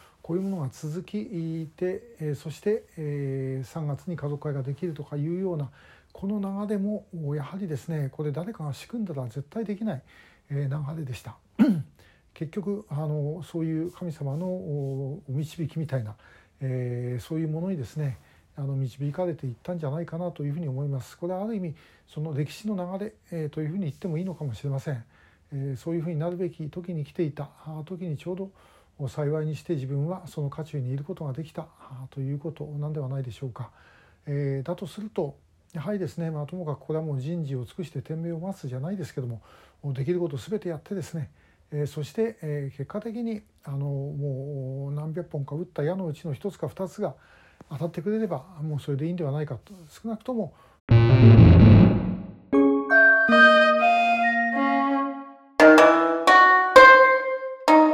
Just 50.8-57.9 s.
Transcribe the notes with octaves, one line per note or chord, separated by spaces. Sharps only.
A#2
C3
A2 A#3
A#1 F2 A#2 E3
F#1 G#2 G#3 A#3
A1 F#3
C#4 G#4 C#6
E5 F5 C#6 G6
A#3 D#5
F5 D#7
A#6
C#4 F5
D#3
E3
F#4
C5
D#4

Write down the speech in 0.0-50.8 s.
こういうものが続きて、そして、え3月に家族会ができるとかいうような この流れもやはりですねこれ誰かが仕組んだら絶対できない、え流れでした。結局あのそういう神様のお導きみたいな、えー、そういうものにですねあの導かれていったんじゃないかなというふうに思います。これはある意味その歴史の流れ、えー、というふうに言ってもいいのかもしれません。えー、そういうふうになるべき時に来ていた時にちょうど幸いにして自分はその渦中にいることができたということなんではないでしょうか。えー、だとするとやはりですね、まあ、ともかくこれはもう人事を尽くして天命を待つじゃないですけどもできることを全てやってですねえー、そして、えー、結果的にあのもう何百本か打った矢のうちの一つか二つが当たってくれればもうそれでいいんではないかと少なくとも